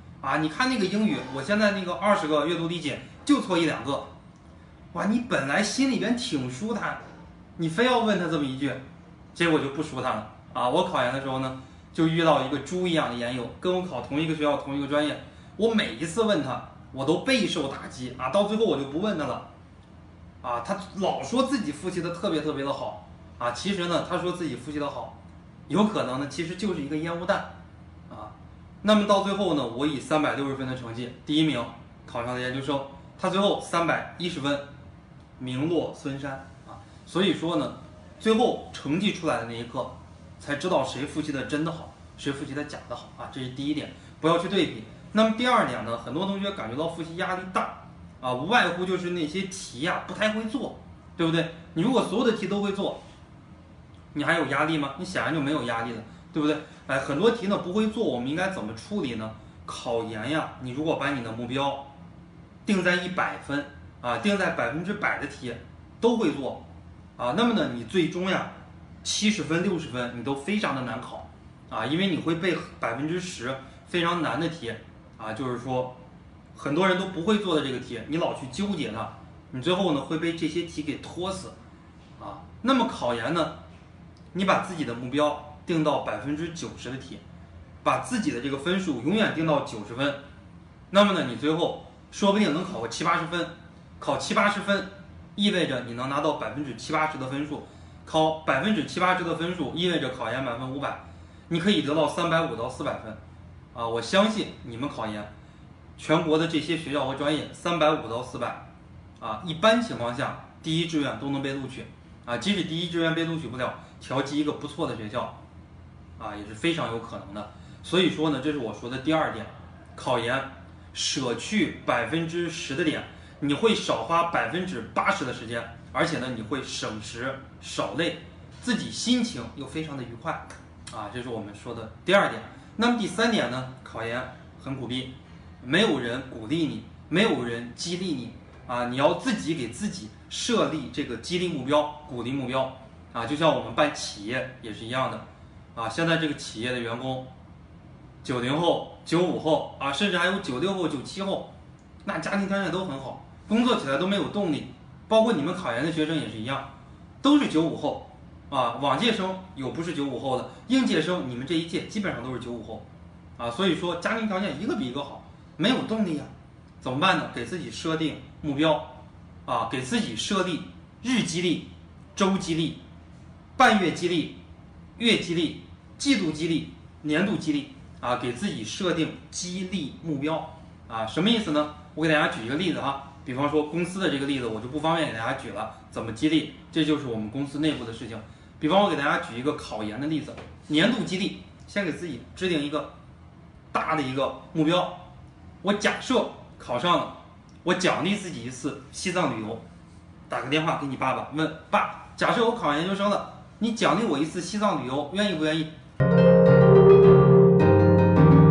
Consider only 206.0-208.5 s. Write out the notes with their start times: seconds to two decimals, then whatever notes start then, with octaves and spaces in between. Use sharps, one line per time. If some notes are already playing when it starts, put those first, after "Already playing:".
Already playing: C#2 C#3 F3 G#3 D#5
206.11 A#4
206.17 C5
206.46 C#2 C#3 G#3 A#4
206.61 G4
206.75 G4
206.89 G#4
207.02 D#2 C#3 F3 G#3 G4
207.59 G2 F3 G#3 D#4
207.79 F4
207.98 D#4
208.16 D#2 D#3 G3 C#4
208.31 C#4